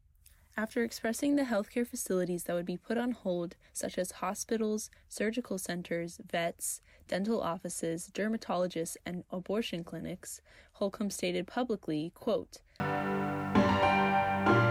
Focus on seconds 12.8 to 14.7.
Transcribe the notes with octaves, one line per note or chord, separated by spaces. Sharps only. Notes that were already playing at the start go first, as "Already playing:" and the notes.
Already playing: G2 D3 G3 A#5
G2 G3 D4 C6
A#5
G5 C6
A#2 G3 D4 C6 F6